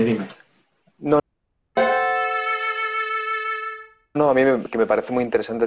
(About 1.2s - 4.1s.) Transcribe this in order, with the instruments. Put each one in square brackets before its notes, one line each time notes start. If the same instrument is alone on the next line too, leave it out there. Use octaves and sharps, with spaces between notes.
[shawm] A4 [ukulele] C5 F#5